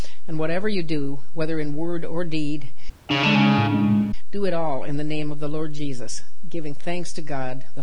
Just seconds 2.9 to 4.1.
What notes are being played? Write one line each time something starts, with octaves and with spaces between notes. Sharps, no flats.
C#3 D4
D3 G#3
C#3
D4
A2
G#3
A2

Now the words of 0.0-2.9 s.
And whatever you do, whether in word or deed,